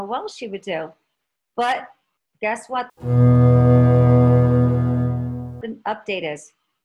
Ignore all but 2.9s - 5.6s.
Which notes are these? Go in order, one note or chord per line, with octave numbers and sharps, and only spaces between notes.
E2 B2